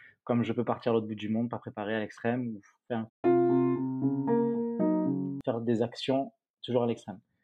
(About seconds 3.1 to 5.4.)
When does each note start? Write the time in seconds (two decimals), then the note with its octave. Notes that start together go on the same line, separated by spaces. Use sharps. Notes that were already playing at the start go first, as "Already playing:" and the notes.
3.24 C3 F4
3.49 C3
3.75 C3
4.02 C#3
4.27 A#3
4.54 A#3
4.79 F#3 D#4
5.05 C#3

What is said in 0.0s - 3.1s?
comme je peux partir à l'autre bout du monde, pas préparer à l'extrême, ou faire,